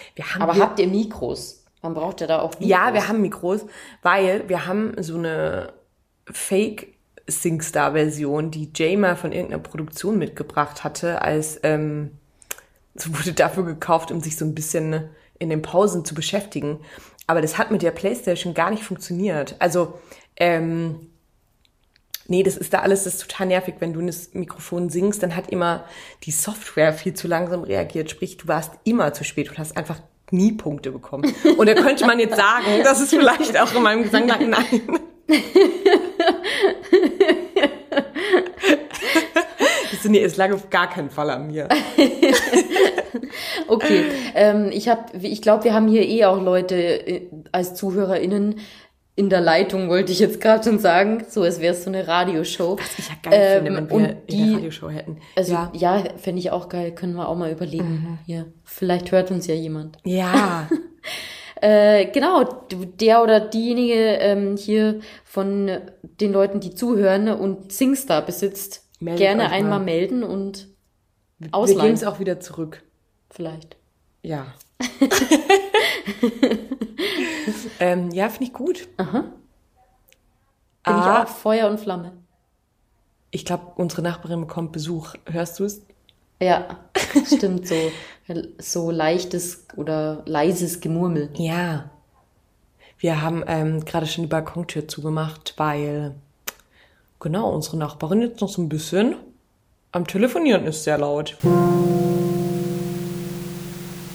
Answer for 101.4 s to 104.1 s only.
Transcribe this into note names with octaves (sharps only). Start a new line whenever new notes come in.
C#3 E3 F#3 F4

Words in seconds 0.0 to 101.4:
Wir haben Aber hier, habt ihr Mikros? Man braucht ja da auch Mikros. Ja, wir haben Mikros, weil wir haben so eine Fake Singstar-Version, die Jay mal von irgendeiner Produktion mitgebracht hatte, als ähm, so wurde dafür gekauft, um sich so ein bisschen in den Pausen zu beschäftigen. Aber das hat mit der Playstation gar nicht funktioniert. Also, ähm, nee, das ist da alles, das ist total nervig. Wenn du in das Mikrofon singst, dann hat immer die Software viel zu langsam reagiert. Sprich, du warst immer zu spät und hast einfach nie Punkte bekommen. Und da könnte man jetzt sagen, das ist vielleicht auch in meinem Gesang. Nein. So, nee, es lag auf gar keinen Fall an mir. Okay, ähm, ich habe, ich glaube, wir haben hier eh auch Leute äh, als ZuhörerInnen in der Leitung, wollte ich jetzt gerade schon sagen. So, es wäre so eine Radioshow. Was ich ja geil finde, wenn wir und in die, der Radioshow hätten. also ja. ja, fände ich auch geil, können wir auch mal überlegen. Hier, vielleicht hört uns ja jemand. Ja. Äh, genau, der oder diejenige ähm, hier von den Leuten, die zuhören und Singstar besitzt, Meldet gerne einmal melden und Wir ausleihen. geben es auch wieder zurück. vielleicht. Ja. ähm, ja, finde ich gut. Bin Ah. ich auch Feuer und Flamme. Ich glaube, unsere Nachbarin bekommt Besuch. Hörst du es? Ja, stimmt, so, so leichtes oder leises Gemurmel. Ja. Wir haben ähm, gerade schon die Balkontür zugemacht, weil genau unsere Nachbarin jetzt noch so ein bisschen am Telefonieren ist sehr laut.